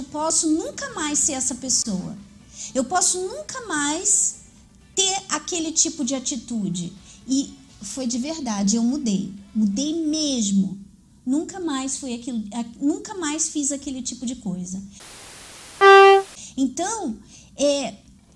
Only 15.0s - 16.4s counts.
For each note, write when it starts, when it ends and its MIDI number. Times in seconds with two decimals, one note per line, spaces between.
15.82 16.13 67